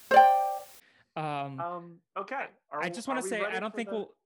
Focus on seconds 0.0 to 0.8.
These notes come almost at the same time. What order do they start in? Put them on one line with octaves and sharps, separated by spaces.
C5 D5 G5